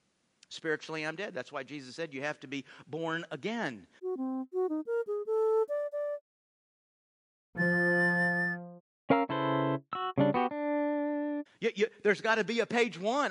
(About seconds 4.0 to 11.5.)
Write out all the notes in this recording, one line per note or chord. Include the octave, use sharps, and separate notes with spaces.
F#4
C4
F#4
D#4
A#4
G#4
A4
D5
D5
F3 A6
C#4 A#4 F5 A#5 E6
C#3 E4 A4 B4 C5
F#4 E6
C#3 G3 D4
B3 F#4 G4
D4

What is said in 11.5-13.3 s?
You, you, there's got to be a page one.